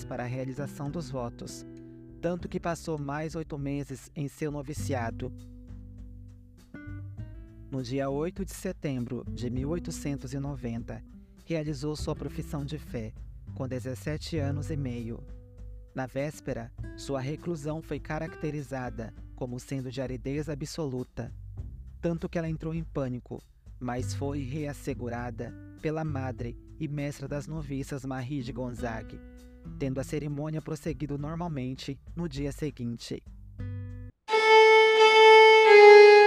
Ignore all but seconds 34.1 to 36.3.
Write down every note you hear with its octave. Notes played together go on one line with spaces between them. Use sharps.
A4
A4
G#4